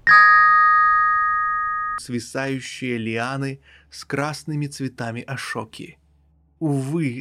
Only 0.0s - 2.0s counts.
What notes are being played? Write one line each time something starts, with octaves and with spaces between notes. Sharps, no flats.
D#6 G#6 A#6